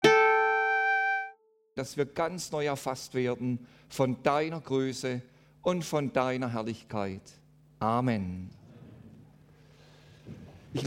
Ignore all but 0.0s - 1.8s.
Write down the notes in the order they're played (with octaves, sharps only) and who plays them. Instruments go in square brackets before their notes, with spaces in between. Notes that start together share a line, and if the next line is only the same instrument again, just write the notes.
[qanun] A4 [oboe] G5